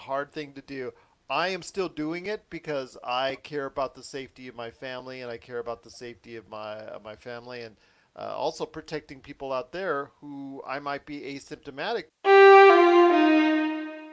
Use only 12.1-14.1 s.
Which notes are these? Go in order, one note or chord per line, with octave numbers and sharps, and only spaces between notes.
G4
F4
D#4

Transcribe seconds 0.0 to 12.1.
hard thing to do. I am still doing it because I care about the safety of my family and I care about the safety of my of my family and uh, also protecting people out there who I might be asymptomatic